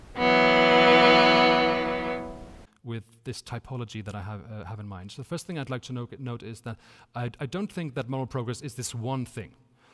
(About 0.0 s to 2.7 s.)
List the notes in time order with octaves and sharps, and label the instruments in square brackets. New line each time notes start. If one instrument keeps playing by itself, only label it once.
[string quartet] E3 F#3 B3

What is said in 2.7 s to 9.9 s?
with this typology that I have, uh, have in mind. So the first thing I'd like to note, note is that I, I, don't think that moral progress is this one thing.